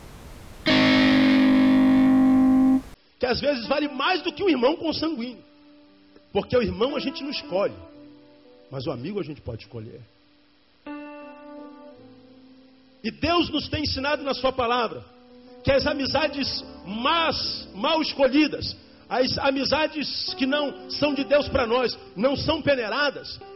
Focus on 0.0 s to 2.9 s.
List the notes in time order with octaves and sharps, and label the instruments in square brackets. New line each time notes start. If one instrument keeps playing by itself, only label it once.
[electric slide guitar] C4 D#4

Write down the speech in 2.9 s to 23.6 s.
que às vezes vale mais do que um irmão consanguíneo. Porque o irmão a gente não escolhe, mas o amigo a gente pode escolher. E Deus nos tem ensinado na Sua palavra que as amizades más, mal escolhidas, as amizades que não são de Deus para nós, não são peneiradas,